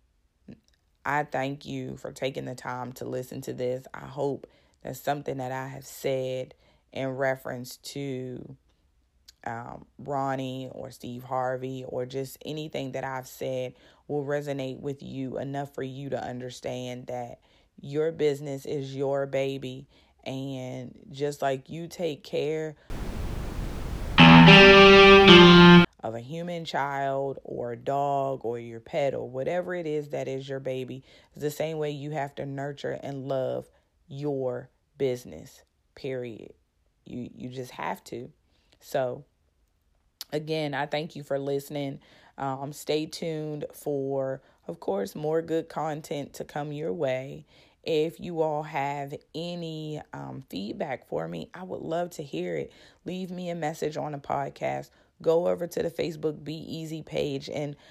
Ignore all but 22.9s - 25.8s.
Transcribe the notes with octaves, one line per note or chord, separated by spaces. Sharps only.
E2
G3
F3